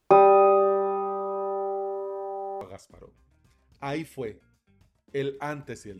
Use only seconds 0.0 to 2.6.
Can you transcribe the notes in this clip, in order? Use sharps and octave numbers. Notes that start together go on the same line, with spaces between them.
G3 D#6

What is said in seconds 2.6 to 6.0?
a Gasparov. Ahí fue el antes y el